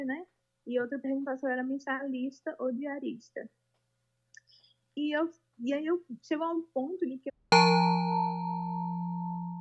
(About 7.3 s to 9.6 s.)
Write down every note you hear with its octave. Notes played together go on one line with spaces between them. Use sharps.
F3 A5 A#5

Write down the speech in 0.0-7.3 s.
né? E outra perguntar se eu era mensalista ou diarista. E, eu, e aí eu chegou a um ponto de que